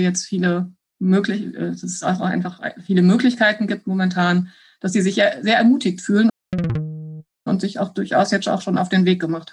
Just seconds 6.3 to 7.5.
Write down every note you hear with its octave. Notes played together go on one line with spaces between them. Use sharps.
F#3
F3
E3
A#2
D#3